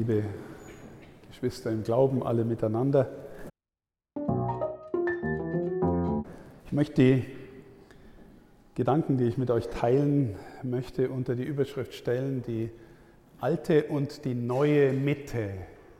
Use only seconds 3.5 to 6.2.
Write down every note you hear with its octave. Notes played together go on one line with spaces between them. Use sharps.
D4
B1
A#5
D#5
F4
A6
D#2
E3
F3
F#4
F2
D2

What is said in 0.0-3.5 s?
liebe Geschwister im Glauben, alle miteinander.